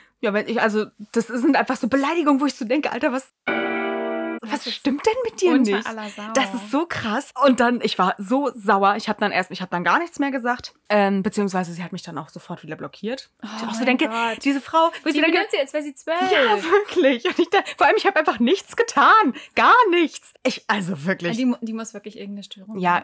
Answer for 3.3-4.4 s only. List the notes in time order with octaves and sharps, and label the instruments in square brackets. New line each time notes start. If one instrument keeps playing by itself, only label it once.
[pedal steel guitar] A#3 E4 G4 D5 F#5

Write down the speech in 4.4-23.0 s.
was stimmt denn mit dir nicht? Das ist so krass. Und dann, ich war so sauer. Ich habe dann erst, ich habe dann gar nichts mehr gesagt. Ähm, beziehungsweise sie hat mich dann auch sofort wieder blockiert. Oh ich auch so denke, Gott. diese Frau, wo ich Die so denke, sie, als wäre sie zwölf. ja, wirklich. Und ich da, vor allem, ich habe einfach nichts getan. Gar nichts. Ich, also wirklich. die, die muss wirklich irgendeine Störung Ja, haben.